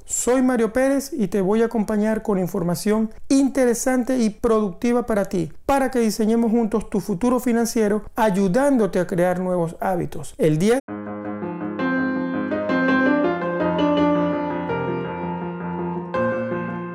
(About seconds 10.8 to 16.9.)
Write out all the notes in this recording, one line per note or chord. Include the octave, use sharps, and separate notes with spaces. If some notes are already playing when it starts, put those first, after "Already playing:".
G#2
G#2
G#2
F3
G#2
F3 C4
G#2
F3
G#2
G#2 D#4
F3 C4
G#2 C4
F3 D4
F3 F4
F3 C5
F2 D#4
F2 D4
F3 D4
F2
F2
F2
C3 A#4
F3
F2
F3
F3
F2
F3
F3
A#2 C5
A#2
F3
F3